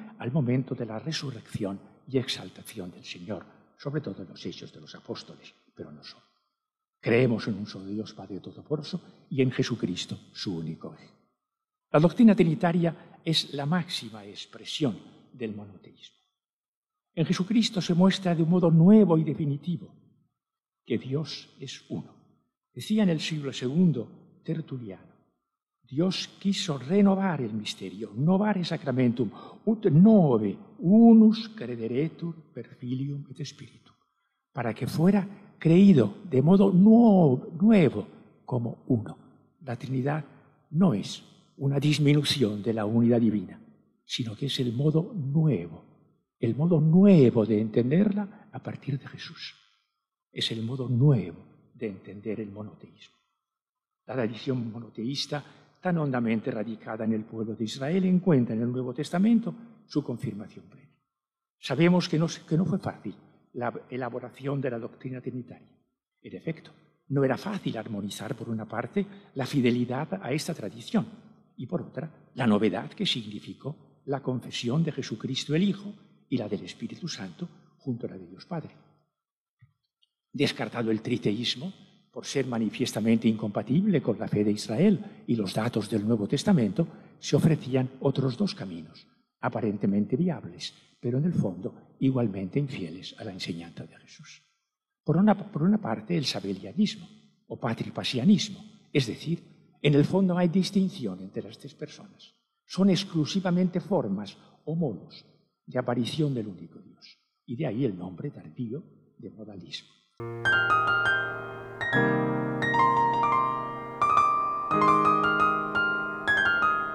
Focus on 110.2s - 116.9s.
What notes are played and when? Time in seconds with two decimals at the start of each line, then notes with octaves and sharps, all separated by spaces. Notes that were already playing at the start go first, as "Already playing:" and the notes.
Already playing: A#2 A#3
110.45 G6
110.52 F6
110.70 D#6
110.87 F6
111.05 G6
111.81 A#6
111.92 C3 D#3 G3 A#3 G#6
112.62 A#6
112.74 A#5
112.79 C6
112.97 A#5
113.13 A#5
113.23 D6
113.32 C6
114.02 D6
114.10 D#6
114.17 D6
114.71 D#3 G#3 D#6
114.81 C6
114.88 D6
115.05 D#6
115.24 F6
115.40 D#6
115.75 F6
116.28 G#6
116.37 G6
116.45 F6
116.62 D#6